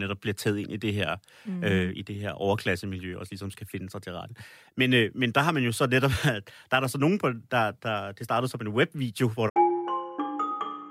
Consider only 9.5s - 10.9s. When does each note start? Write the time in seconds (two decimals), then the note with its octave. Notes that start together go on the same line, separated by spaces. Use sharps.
9.56 F4 G#5
9.87 C5 C6
10.18 D4 D6
10.39 D#6
10.51 D4
10.61 D6